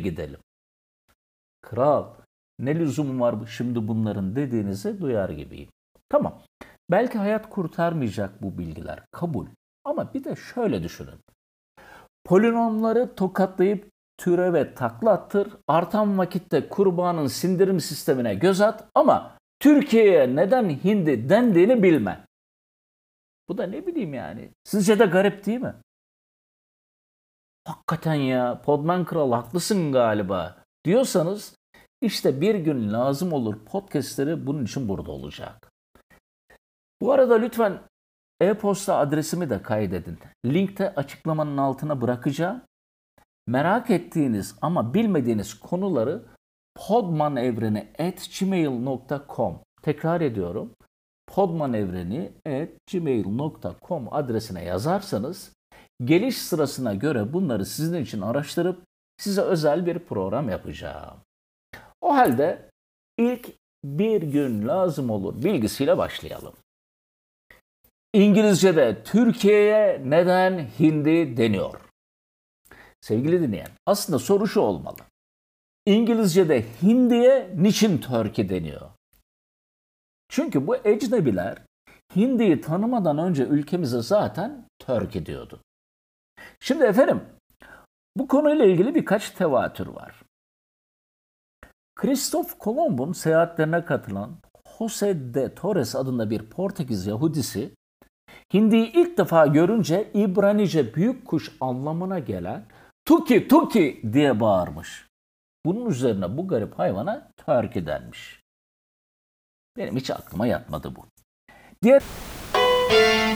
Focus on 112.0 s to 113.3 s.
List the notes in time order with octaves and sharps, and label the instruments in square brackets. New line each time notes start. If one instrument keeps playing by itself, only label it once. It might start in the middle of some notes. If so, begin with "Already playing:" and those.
[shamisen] G#3 F#4 [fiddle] B4
[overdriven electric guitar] A3 [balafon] A4 [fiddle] F5